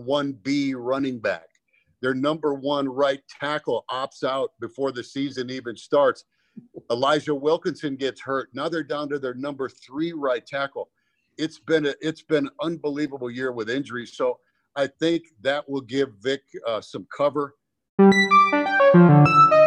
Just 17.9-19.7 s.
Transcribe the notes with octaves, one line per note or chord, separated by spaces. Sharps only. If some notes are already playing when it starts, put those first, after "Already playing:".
G3
B6
D6
D4
G5
C#5
F3
D3
E6
D#5